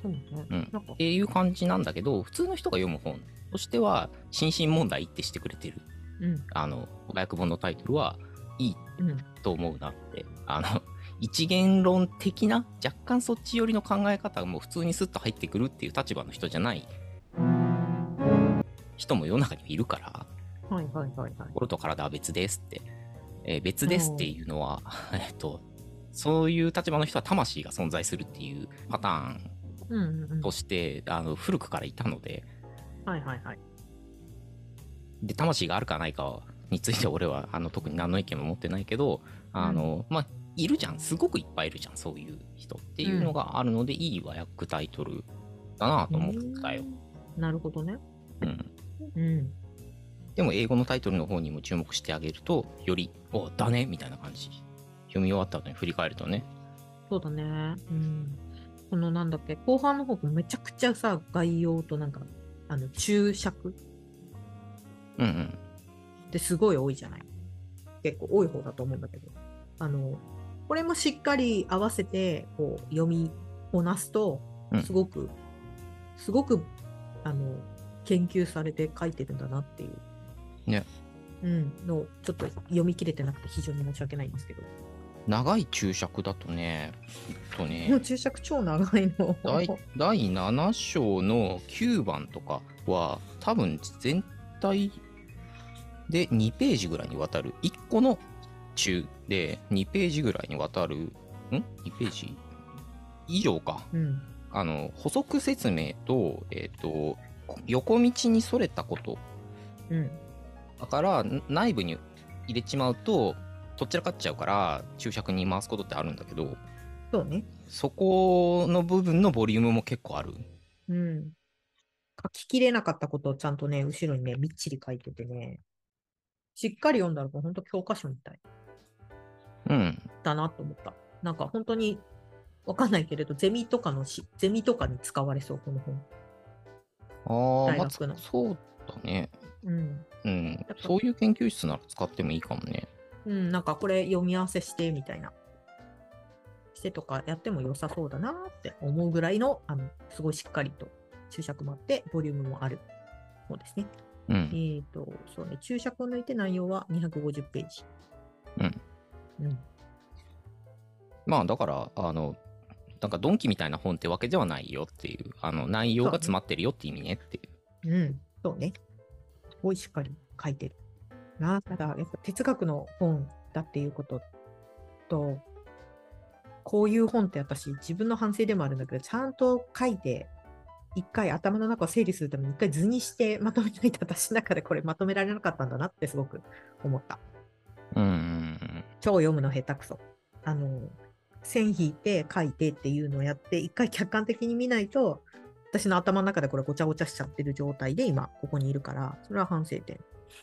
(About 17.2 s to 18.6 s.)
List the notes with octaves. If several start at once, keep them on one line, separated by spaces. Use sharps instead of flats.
B2 E3 F3 B3
F1 A#2 D3 F3 G#3 C#4